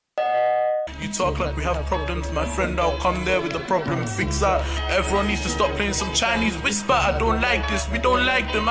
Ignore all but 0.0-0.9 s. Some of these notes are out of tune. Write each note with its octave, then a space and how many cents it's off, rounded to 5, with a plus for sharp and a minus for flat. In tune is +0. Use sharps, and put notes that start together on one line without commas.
D#5 -15 F#5 +0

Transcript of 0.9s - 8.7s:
You talk like we have problems, my friend. I'll come there with the problem fixer. Everyone needs to stop playing some Chinese whisper. I don't like this, we don't like them.